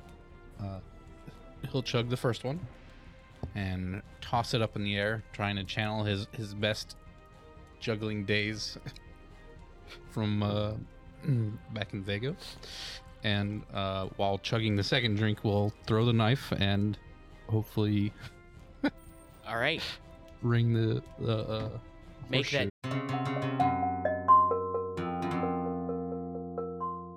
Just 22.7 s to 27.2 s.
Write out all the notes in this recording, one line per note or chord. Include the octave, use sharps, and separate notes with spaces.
C3
C#3 D#5
C3 F#5
C#3
D#5
C3
F#2 F#5
F#5
D#5
C6
A#4
A#4
F2 F4
F#2 F4
F2
A#4
A#4
A#4
A#4
A#4
A#4
C6